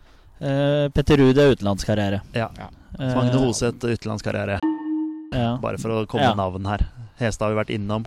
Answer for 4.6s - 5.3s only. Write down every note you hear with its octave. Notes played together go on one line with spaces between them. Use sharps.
D#4